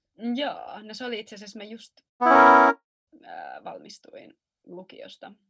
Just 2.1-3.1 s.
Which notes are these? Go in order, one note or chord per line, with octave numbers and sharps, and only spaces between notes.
B3 C#4 E4 A#4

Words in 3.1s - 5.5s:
äh, valmistuin lukiosta.